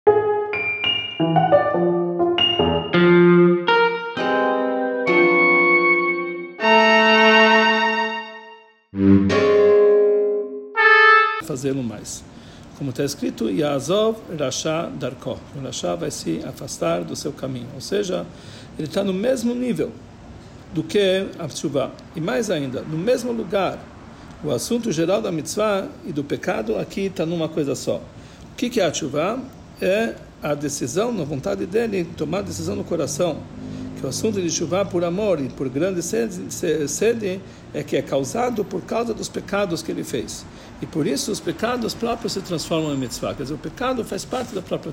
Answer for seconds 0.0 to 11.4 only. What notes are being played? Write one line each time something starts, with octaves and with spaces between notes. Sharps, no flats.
G#4
D7
F7
E3
F#5
D5
F3
F4
F7
E2
F3
A#4
G3 G#3 C4 B4 D#5
F3 F#3 D4 C#6
A3 A#5
G2
G#3 C4 C#4 C#5 D5 F5
G#4 A4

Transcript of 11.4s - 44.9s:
fazê-lo mais. Como está escrito, Yazov Rasha Darko. O Rasha vai se afastar do seu caminho. Ou seja, ele está no mesmo nível do que a Tshuva. E mais ainda, no mesmo lugar. O assunto geral da mitzvah e do pecado aqui está numa coisa só. O que, é a Tshuva? É a decisão, na vontade dele, tomar decisão no coração que o assunto de chuva por amor e por grande sede, sede é que é causado por causa dos pecados que ele fez. E por isso os pecados próprios se transformam em mitzvah. Quer dizer, o pecado faz parte da própria